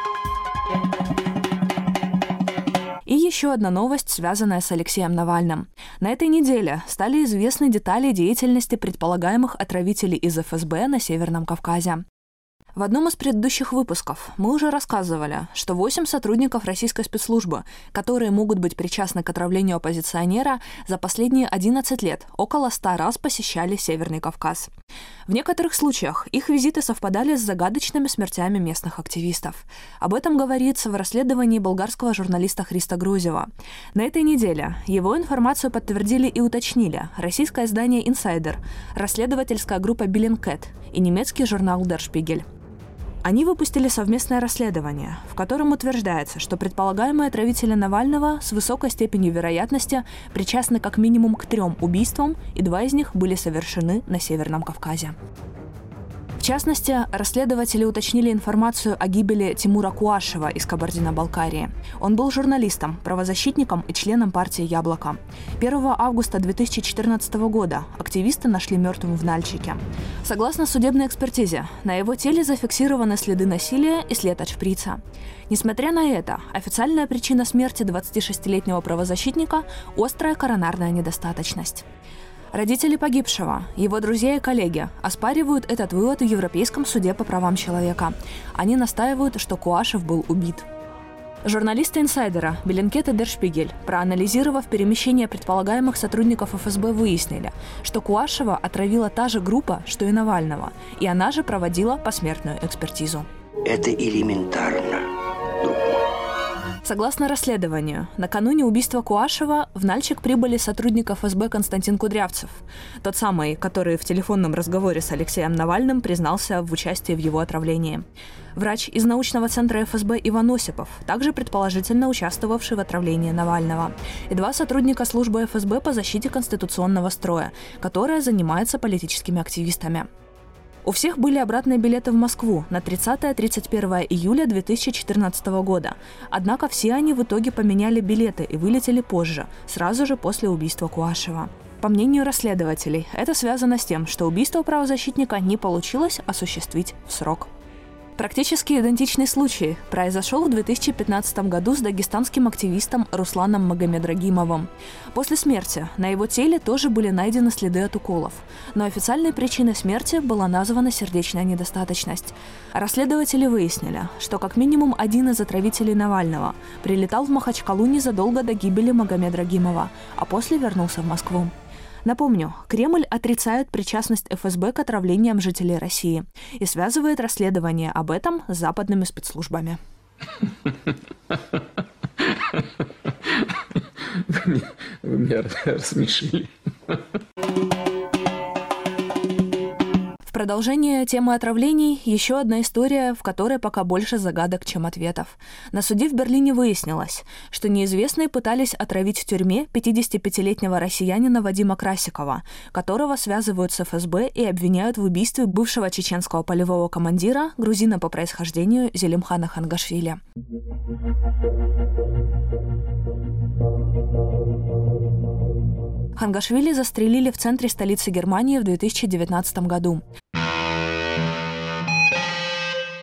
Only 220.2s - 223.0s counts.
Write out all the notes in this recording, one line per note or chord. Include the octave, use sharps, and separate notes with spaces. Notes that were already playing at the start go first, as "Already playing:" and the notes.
E2
E2
G#5
C5 A5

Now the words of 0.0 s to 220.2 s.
И еще одна новость, связанная с Алексеем Навальным. На этой неделе стали известны детали деятельности предполагаемых отравителей из ФСБ на Северном Кавказе. В одном из предыдущих выпусков мы уже рассказывали, что 8 сотрудников российской спецслужбы, которые могут быть причастны к отравлению оппозиционера, за последние 11 лет около 100 раз посещали Северный Кавказ. В некоторых случаях их визиты совпадали с загадочными смертями местных активистов. Об этом говорится в расследовании болгарского журналиста Христа Грузева. На этой неделе его информацию подтвердили и уточнили российское издание «Инсайдер», расследовательская группа «Биллинкет» и немецкий журнал «Der Spiegel». Они выпустили совместное расследование, в котором утверждается, что предполагаемые отравители Навального с высокой степенью вероятности причастны как минимум к трем убийствам, и два из них были совершены на Северном Кавказе частности, расследователи уточнили информацию о гибели Тимура Куашева из Кабардино-Балкарии. Он был журналистом, правозащитником и членом партии «Яблоко». 1 августа 2014 года активисты нашли мертвым в Нальчике. Согласно судебной экспертизе, на его теле зафиксированы следы насилия и след от шприца. Несмотря на это, официальная причина смерти 26-летнего правозащитника– острая коронарная недостаточность. Родители погибшего, его друзья и коллеги оспаривают этот вывод в Европейском суде по правам человека. Они настаивают, что Куашев был убит. Журналисты инсайдера Беленкет и Дершпигель, проанализировав перемещение предполагаемых сотрудников ФСБ, выяснили, что Куашева отравила та же группа, что и Навального, и она же проводила посмертную экспертизу. Это элементарно. Согласно расследованию, накануне убийства Куашева в Нальчик прибыли сотрудник ФСБ Константин Кудрявцев, тот самый, который в телефонном разговоре с Алексеем Навальным признался в участии в его отравлении. Врач из научного центра ФСБ Иван Осипов, также предположительно участвовавший в отравлении Навального, и два сотрудника службы ФСБ по защите конституционного строя, которая занимается политическими активистами. У всех были обратные билеты в Москву на 30-31 июля 2014 года. Однако все они в итоге поменяли билеты и вылетели позже, сразу же после убийства Куашева. По мнению расследователей, это связано с тем, что убийство правозащитника не получилось осуществить в срок. Практически идентичный случай произошел в 2015 году с дагестанским активистом Русланом Магомедрагимовым. После смерти на его теле тоже были найдены следы от уколов, но официальной причиной смерти была названа сердечная недостаточность. Расследователи выяснили, что как минимум один из отравителей Навального прилетал в Махачкалу незадолго до гибели Магомедрагимова, а после вернулся в Москву. Напомню, Кремль отрицает причастность ФСБ к отравлениям жителей России и связывает расследование об этом с западными спецслужбами. Вы меня рассмешили продолжение темы отравлений еще одна история, в которой пока больше загадок, чем ответов. На суде в Берлине выяснилось, что неизвестные пытались отравить в тюрьме 55-летнего россиянина Вадима Красикова, которого связывают с ФСБ и обвиняют в убийстве бывшего чеченского полевого командира, грузина по происхождению Зелимхана Хангашвили. Хангашвили застрелили в центре столицы Германии в 2019 году.